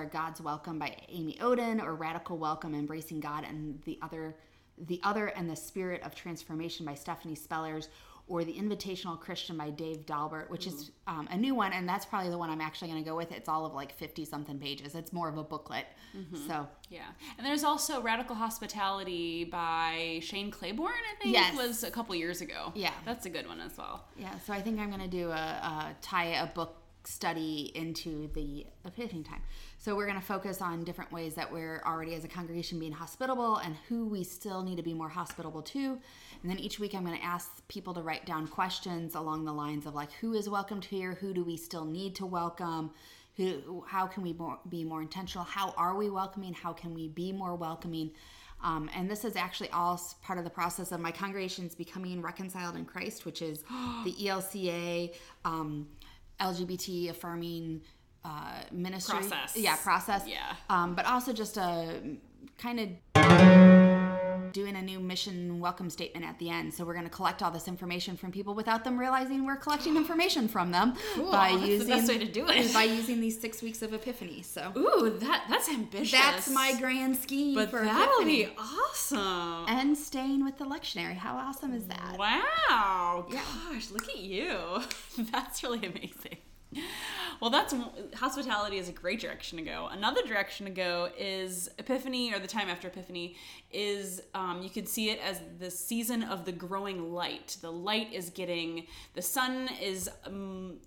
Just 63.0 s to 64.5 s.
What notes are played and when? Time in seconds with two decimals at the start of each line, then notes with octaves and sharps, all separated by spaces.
63.15 D#3
63.23 E3
63.30 F3
63.38 F#3